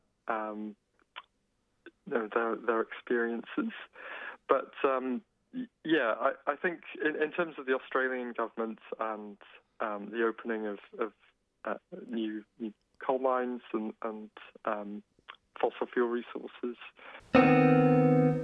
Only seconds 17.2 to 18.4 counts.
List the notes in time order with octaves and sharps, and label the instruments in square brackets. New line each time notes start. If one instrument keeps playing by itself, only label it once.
[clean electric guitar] D#3 B3 C4